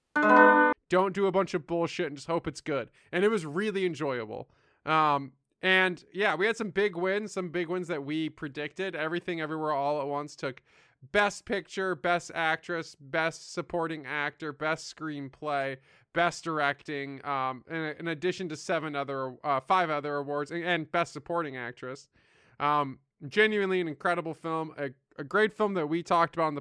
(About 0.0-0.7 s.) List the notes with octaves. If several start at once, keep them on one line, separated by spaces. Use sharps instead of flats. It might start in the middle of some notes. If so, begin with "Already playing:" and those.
D4
G#3
B3
D4